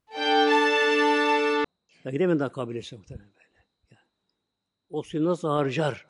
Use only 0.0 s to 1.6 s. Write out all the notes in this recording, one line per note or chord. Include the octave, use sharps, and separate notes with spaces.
D4 A4 G5
A5